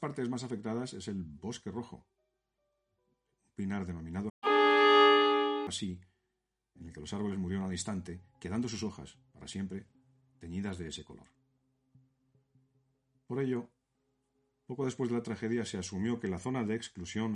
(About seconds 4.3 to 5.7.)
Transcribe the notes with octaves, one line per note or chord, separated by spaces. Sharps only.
D4 G#4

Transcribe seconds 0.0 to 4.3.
partes más afectadas es el bosque rojo, un pinar denominado